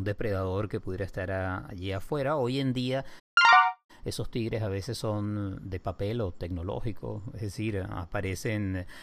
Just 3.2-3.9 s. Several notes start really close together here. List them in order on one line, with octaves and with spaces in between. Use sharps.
F6 C6 A#5 D6 F#5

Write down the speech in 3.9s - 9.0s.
esos tigres a veces son de papel o tecnológico, es decir, aparecen